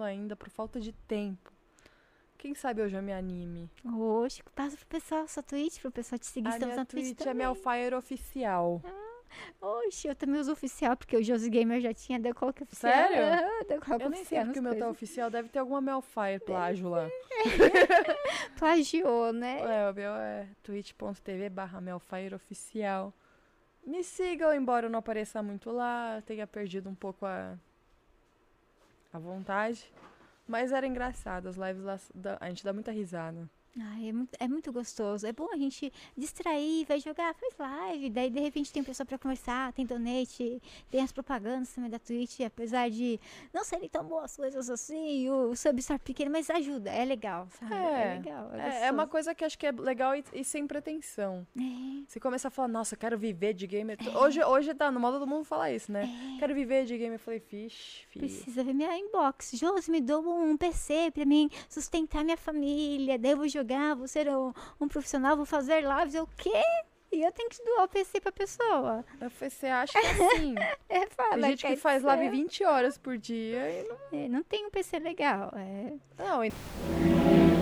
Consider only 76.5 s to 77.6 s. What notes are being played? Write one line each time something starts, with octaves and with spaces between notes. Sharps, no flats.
E2 F3 G3 A#3 C#4 E4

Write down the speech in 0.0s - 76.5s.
ainda por falta de tempo. Quem sabe hoje eu me anime. Oxe, passa pro pessoal sua Twitch, pro pessoal te seguir. A Estamos minha na Twitch Twitch é minha Fire oficial. Oxe, eu também uso oficial, porque o Josi Gamer já tinha, daí eu coloquei oficial. Sério? Aham, daí eu nem sei porque o meu tá oficial. Deve ter alguma Melfire plágio lá. Plagiou, né? É, o meu é twitch.tv barra Melfire oficial. Me sigam, embora eu não apareça muito lá, tenha perdido um pouco a, a vontade. Mas era engraçado, as lives lá, a gente dá muita risada. Ai, é muito, é muito gostoso. É bom a gente distrair, vai jogar, faz live. Daí, de repente, tem pessoa pra conversar, tem donate, tem as propagandas também da Twitch. Apesar de não serem tão boas coisas assim, o sub estar pequeno, mas ajuda, é legal, sabe? É, É, legal. É, É, é uma coisa que acho que é legal e, e sem pretensão. É, Você começa a falar, nossa, quero viver de game. Hoje, hoje tá no modo todo mundo falar isso, né? Quero viver de game. Eu falei, fixe, filho. precisa ver minha inbox. Josi, me dou um PC pra mim sustentar minha família. Daí eu vou jogar, vou ser um, um profissional, vou fazer lives. Eu, o quê? E eu tenho que doar o PC pra pessoa. Você acha que é assim? É, fala, Tem gente que faz live 20 horas por dia e não. É, não tem um PC legal. É. Não, e